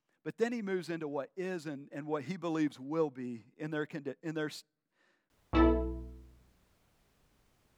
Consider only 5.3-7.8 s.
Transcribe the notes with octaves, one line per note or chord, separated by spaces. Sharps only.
B1 E4 A4